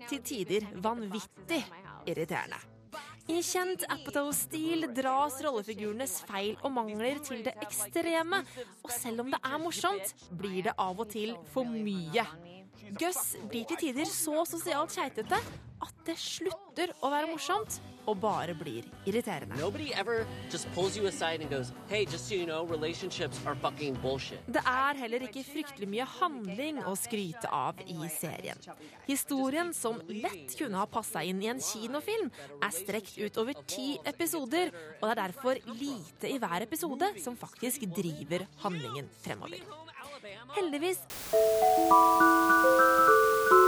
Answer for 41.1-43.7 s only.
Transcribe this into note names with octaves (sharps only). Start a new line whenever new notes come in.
A4 E5
F#5
E4
B5 D6
E4 D6 F#6
D6 F#6
C5
E6 G6
E6
A4 D6 F#6
F#6
F#4 C6 E6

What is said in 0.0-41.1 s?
til tider vanvittig irriterende. I kjent Apatow-stil dras rollefigurenes feil og mangler til det ekstreme, og selv om det er morsomt, blir det av og til for mye. Gus blir til tider så sosialt keitete at det slutter å være morsomt og bare blir irriterende. Nobody ever just pulls you aside and goes, hey, so you know, relationships are fucking bullshit. Det er heller ikke fryktelig mye handling å skryte av i serien. Historien, som lett kunne ha passa inn i en kinofilm, er strekt ut over ti episoder, og det er derfor lite i hver episode som faktisk driver handlingen fremover. Heldigvis